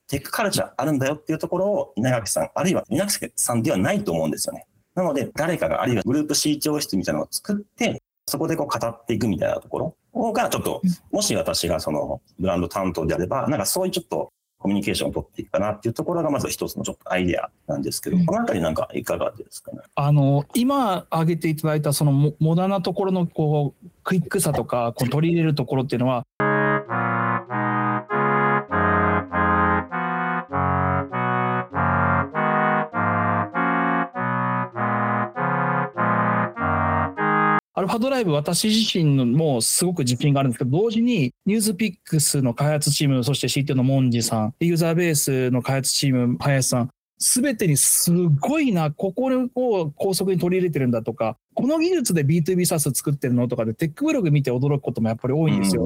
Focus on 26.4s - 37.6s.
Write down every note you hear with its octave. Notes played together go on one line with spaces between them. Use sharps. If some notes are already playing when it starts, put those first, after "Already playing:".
Already playing: C#3 G#3 D#4 G#4
A#2 F#3 B3 F4
B2 G#3 D#4
C#3 G#3 B3 F4 G#4
F#2 F3 G#3 D#4 G#4
F2 F3 G#3 D#4 G#4
F3 B3 F#4
F#2 C#3 F#3
B2 F#3 B3 F#4
F#2 C#3 F3 A#3
D#3 G#3 B3 F#4
G#2 F3 A#3
F3 A#3 C#4 F#4
B2 F#3 B3
A#2 G#3 B3
C#3 F3 B3
A#2 F3 G#3 B3
F#2 D#3 A#3
D#3 G#3 D#4 G#4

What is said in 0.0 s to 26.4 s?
テックカルチャーあるんだよっていうところを稲垣さん、あるいは稲垣さんではないと思うんですよね。なので、誰かが、あるいはグループ CTO 室みたいなのを作って、そこでこう語っていくみたいなところが、ちょっと、もし私がそのブランド担当であれば、なんかそういうちょっとコミュニケーションを取っていくかなっていうところがまず一つのちょっとアイデアなんですけど、このあたりなんかいかがですかね？あの、今挙げていただいたそのモダンなところのこう、クイックさとか、こう取り入れるところっていうのは、